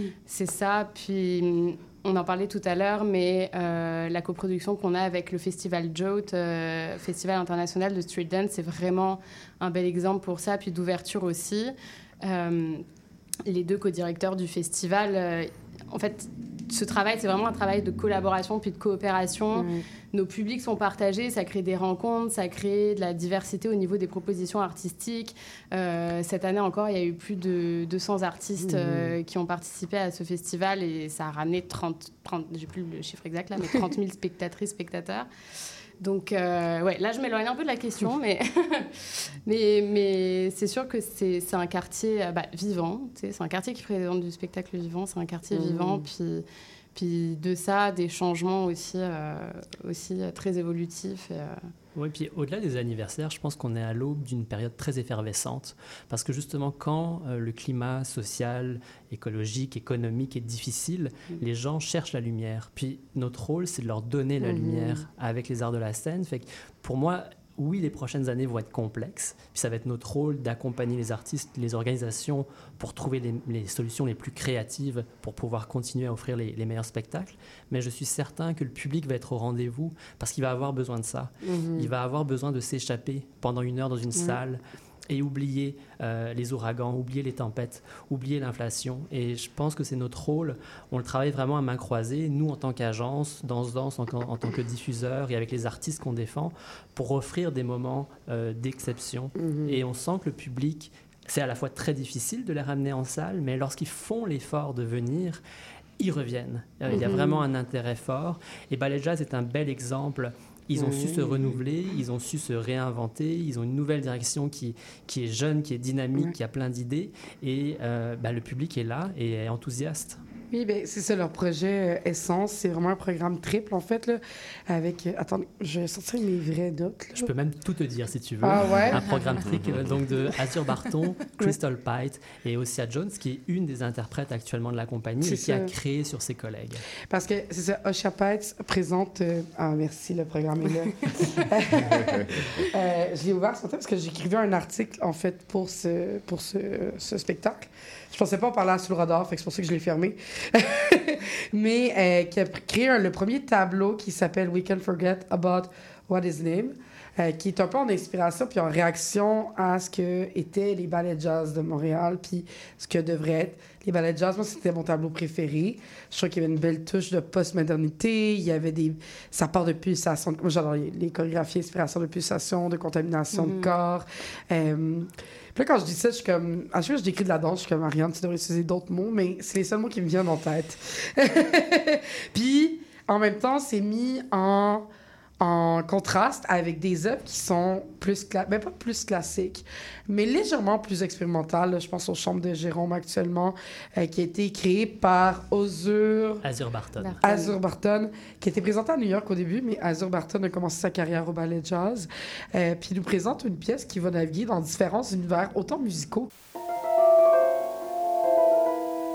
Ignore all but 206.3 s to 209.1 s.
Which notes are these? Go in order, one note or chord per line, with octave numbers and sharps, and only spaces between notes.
F4 A#5
F5
F3
E5
F#3 D5
F4 D5
C#5
C5
C#4 C#5
A#3
F4
A3
E4 C5
B4
A#3
A#4
E4 B4
E4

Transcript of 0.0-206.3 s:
C'est ça. Puis hum, on en parlait tout à l'heure, mais euh, la coproduction qu'on a avec le festival Jote, euh, Festival international de street dance, c'est vraiment un bel exemple pour ça, puis d'ouverture aussi. Euh, les deux co-directeurs du festival, euh, en fait, ce travail, c'est vraiment un travail de collaboration puis de coopération. Nos publics sont partagés, ça crée des rencontres, ça crée de la diversité au niveau des propositions artistiques. Euh, cette année encore, il y a eu plus de 200 artistes Mhm. euh, qui ont participé à ce festival et ça a ramené 30, 30 j'ai plus le chiffre exact là, mais 30 000 spectatrices, spectateurs. Donc, euh, ouais, là, je m'éloigne un peu de la question, mais, mais, mais c'est sûr que c'est un quartier euh, bah, vivant. C'est un quartier qui présente du spectacle vivant, c'est un quartier Mhm. vivant. Puis, puis de ça, des changements aussi, euh, aussi euh, très évolutifs. et, euh, Oui, puis au-delà des anniversaires, je pense qu'on est à l'aube d'une période très effervescente. Parce que justement, quand euh, le climat social, écologique, économique est difficile, les gens cherchent la lumière. Puis notre rôle, c'est de leur donner la Mhm. lumière avec les arts de la scène. Fait que pour moi, oui, les prochaines années vont être complexes. Puis ça va être notre rôle d'accompagner les artistes, les organisations pour trouver les, les solutions les plus créatives pour pouvoir continuer à offrir les, les meilleurs spectacles. Mais je suis certain que le public va être au rendez-vous parce qu'il va avoir besoin de ça. Mhm. Il va avoir besoin de s'échapper pendant une heure dans une Mhm. salle et oublier euh, les ouragans, oublier les tempêtes, oublier l'inflation. Et je pense que c'est notre rôle. On le travaille vraiment à main croisée, nous en tant qu'agence, Danse Danse en, en tant que diffuseur et avec les artistes qu'on défend, pour offrir des moments euh, d'exception. Mhm. Et on sent que le public, c'est à la fois très difficile de les ramener en salle, mais lorsqu'ils font l'effort de venir, ils reviennent. Euh, Il y a Mhm. vraiment un intérêt fort. Et Ballet Jazz est un bel exemple. Ils ont su se renouveler, ils ont su se réinventer, ils ont une nouvelle direction qui, qui est jeune, qui est dynamique, qui a plein d'idées. Et euh, bah, le public est là et est enthousiaste. Oui, ben, c'est ça, leur projet euh, Essence. C'est vraiment un programme triple, en fait, là, avec... euh, attendez, je vais sortir mes vraies notes. là. Je peux même tout te dire si tu veux. Ah ouais? Un programme trick euh, donc de Azure Barton, Crystal Pite et Ossia Jones, qui est une des interprètes actuellement de la compagnie et qui a créé sur ses collègues. Parce que, c'est ça, Osha Pites présente... euh, Ah, merci, le programme est là. Je l'ai ouvert ce matin parce que j'écrivais un article, en fait, pour ce, pour ce, ce spectacle. Je pensais pas en parler sous le radar, fait que c'est pour ça que je l'ai fermé. Mais euh, qui a créé le premier tableau qui s'appelle We Can Forget About What Is Name, euh, qui est un peu en inspiration puis en réaction à ce que étaient les ballets de jazz de Montréal, puis ce que devraient être les ballets de jazz. Moi, c'était mon tableau préféré. Je trouve qu'il y avait une belle touche de post-modernité. Il y avait des... Ça part de pulsations. de- Moi, j'adore les, chorégraphies, inspiration de pulsations, de contamination de corps. Euh, Puis là, quand je dis ça, je suis comme... À chaque fois que je décris de la danse, je suis comme, Ariane, tu devrais utiliser d'autres mots, mais c'est les seuls mots qui me viennent en tête. Puis, en même temps, c'est mis en, en contraste avec des œuvres qui sont plus... cla- Ben, pas plus classiques, mais légèrement plus expérimentales. Je pense aux Chambres de Jérôme actuellement, euh, qui a été créé par Ozur... Azure Barton. Azure Barton, qui était présenté à New York au début, mais Azure Barton a commencé sa carrière au ballet jazz. Euh, puis il nous présente une pièce qui va naviguer dans différents univers, autant musicaux